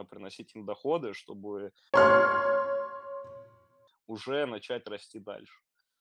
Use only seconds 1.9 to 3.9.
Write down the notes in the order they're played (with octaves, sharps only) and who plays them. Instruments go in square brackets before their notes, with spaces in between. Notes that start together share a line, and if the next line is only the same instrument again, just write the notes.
[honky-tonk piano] C#5 C6 F6